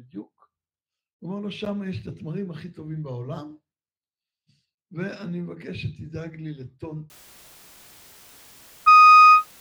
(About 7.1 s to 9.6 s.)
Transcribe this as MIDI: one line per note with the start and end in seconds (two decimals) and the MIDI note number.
8.88 9.36 87